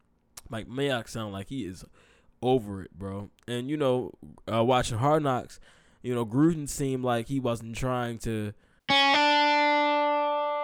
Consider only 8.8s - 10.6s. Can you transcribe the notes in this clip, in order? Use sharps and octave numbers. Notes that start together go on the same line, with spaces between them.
C#4
D4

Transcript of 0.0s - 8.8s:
Mike Mayock sound like he is over it, bro. And you know, uh, watching Hard Knocks, you know, Gruden seemed like he wasn't trying to,